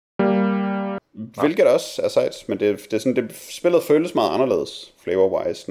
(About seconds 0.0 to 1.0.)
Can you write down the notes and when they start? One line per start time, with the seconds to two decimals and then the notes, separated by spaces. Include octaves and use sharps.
0.19 G3 A#3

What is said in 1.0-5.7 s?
Hvilket også er sejt, men det, det, er sådan, det spillet føles meget anderledes flavor-wise,